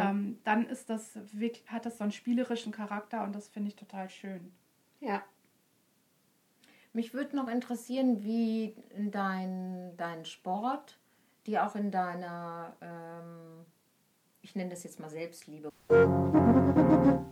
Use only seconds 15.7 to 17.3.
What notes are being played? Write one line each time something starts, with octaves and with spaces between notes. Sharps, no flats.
F#2 C#3 F3 A#4
F#2 C#3 F3 D#4
A#3
C4
C#4
D#2 C#3 F3 C4 D#4
D#4
C#4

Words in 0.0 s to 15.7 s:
ähm, dann ist das wirklich, hat das so einen spielerischen Charakter und das finde ich total schön. Ja. Mich würde noch interessieren, wie dein, dein Sport dir auch in deiner, ähm, ich nenne das jetzt mal Selbstliebe